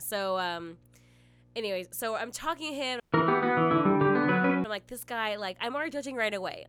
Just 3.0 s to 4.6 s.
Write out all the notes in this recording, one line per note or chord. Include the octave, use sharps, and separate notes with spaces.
E3 A#4
B3 G4
B3 F#4
E3
D3 E4
G3
D3 G4
B3
F#3 B4
C#4 B4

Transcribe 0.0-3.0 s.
So um, anyways, so I'm talking to him.